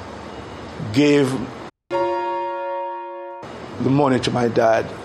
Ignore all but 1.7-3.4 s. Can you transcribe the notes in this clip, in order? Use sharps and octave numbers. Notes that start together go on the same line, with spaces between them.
F4 C#5 A#5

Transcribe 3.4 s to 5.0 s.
the money to my dad,